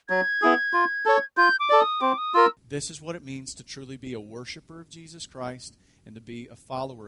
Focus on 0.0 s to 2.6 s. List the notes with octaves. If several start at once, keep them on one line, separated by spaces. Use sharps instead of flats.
F#3 G#6
B3 E4 G#4
F4
A4 C#5
F4 G6
D6
A4 D5
D#6
C4 D6
D#6
F4 A#4 E6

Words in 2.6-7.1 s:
this is what it means to truly be a worshiper of Jesus Christ and to be a follower